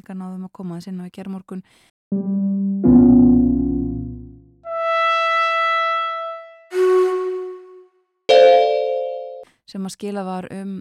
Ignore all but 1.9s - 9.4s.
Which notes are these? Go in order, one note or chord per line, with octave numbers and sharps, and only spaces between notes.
G3
B1 A#2 E3 B3 C#4 F4
E5
F#4
A4 C5 D5 F5